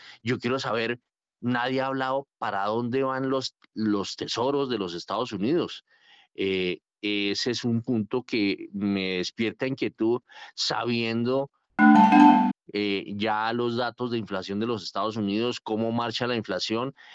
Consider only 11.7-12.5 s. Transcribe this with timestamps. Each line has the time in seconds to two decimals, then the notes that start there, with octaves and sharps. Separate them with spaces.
11.79 A3 D4
11.95 G3 A5
12.04 G5
12.12 B3 D4 F#5
12.20 A5
12.28 G3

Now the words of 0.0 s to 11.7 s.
Yo quiero saber, nadie ha hablado para dónde van los, los tesoros de los Estados Unidos. ese es un punto que me despierta inquietud sabiendo